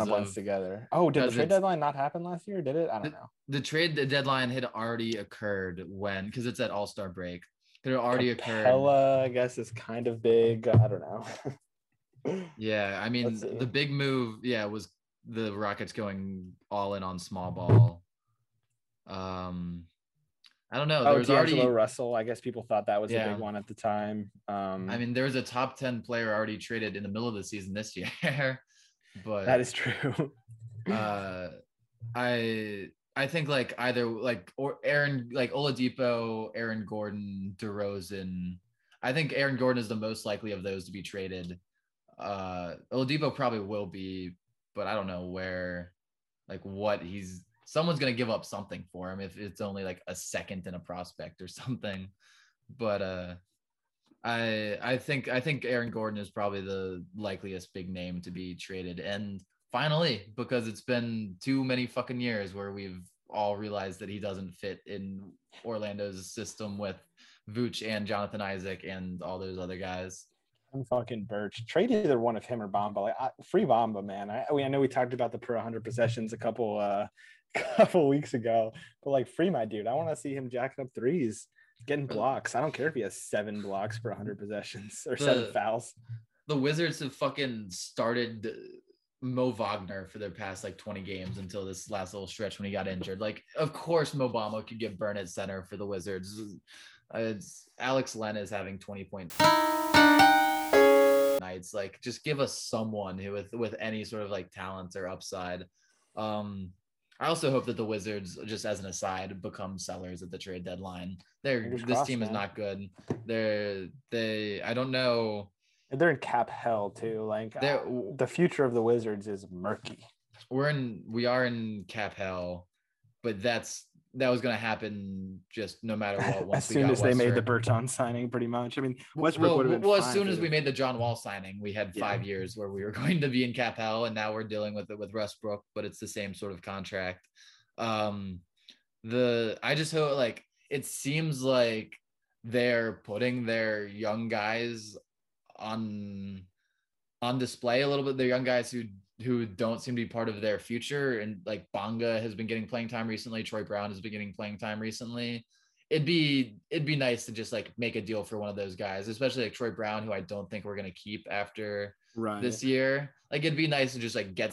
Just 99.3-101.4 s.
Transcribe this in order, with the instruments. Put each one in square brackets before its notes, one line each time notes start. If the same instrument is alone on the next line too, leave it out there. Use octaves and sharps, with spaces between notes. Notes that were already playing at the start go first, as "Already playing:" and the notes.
[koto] D#4 E4
[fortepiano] D4 [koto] D#4 F#5
[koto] F#5 [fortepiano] G5
[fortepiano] C#4 G#4 C#5